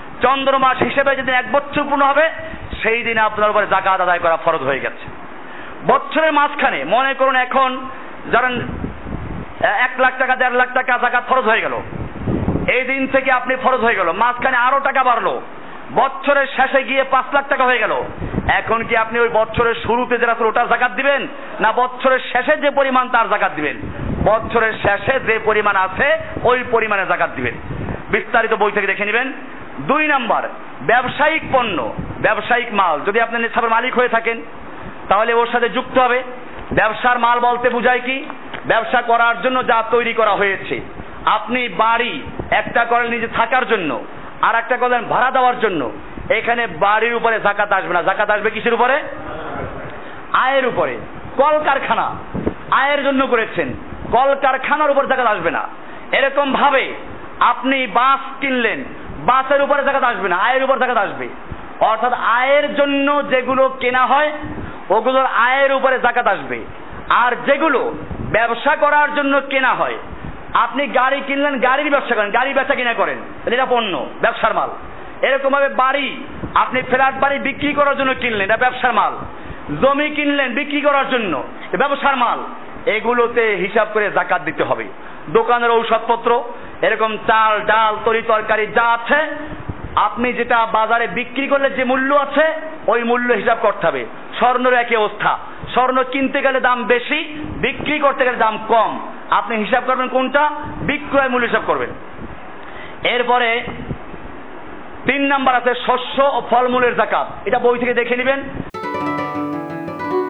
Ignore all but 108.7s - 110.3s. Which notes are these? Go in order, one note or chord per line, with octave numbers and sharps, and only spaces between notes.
A4
D4 B4
D5
D3
E5
B3 D5
D3
E3
E3
D4 D5
D4 B4
F#4